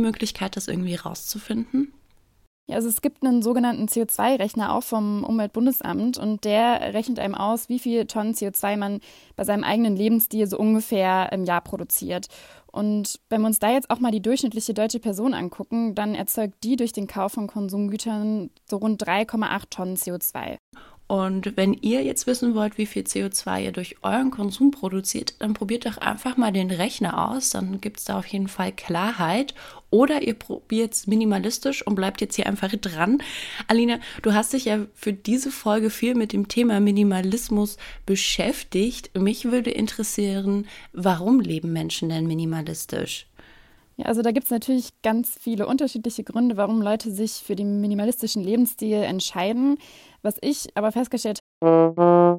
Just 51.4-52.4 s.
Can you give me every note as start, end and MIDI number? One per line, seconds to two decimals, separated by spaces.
51.63 51.85 52
51.98 52.30 53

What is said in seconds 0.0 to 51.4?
Möglichkeit, das irgendwie rauszufinden? Ja, also es gibt einen sogenannten CO2-Rechner auch vom Umweltbundesamt und der rechnet einem aus, wie viel Tonnen CO2 man bei seinem eigenen Lebensstil so ungefähr im Jahr produziert. Und wenn wir uns da jetzt auch mal die durchschnittliche deutsche Person angucken, dann erzeugt die durch den Kauf von Konsumgütern so rund 3,8 Tonnen CO2. Und wenn ihr jetzt wissen wollt, wie viel CO2 ihr durch euren Konsum produziert, dann probiert doch einfach mal den Rechner aus. Dann gibt es da auf jeden Fall Klarheit. Oder ihr probiert es minimalistisch und bleibt jetzt hier einfach dran. Alina, du hast dich ja für diese Folge viel mit dem Thema Minimalismus beschäftigt. Mich würde interessieren, warum leben Menschen denn minimalistisch? Ja, also da gibt es natürlich ganz viele unterschiedliche Gründe, warum Leute sich für den minimalistischen Lebensstil entscheiden. Was ich aber festgestellt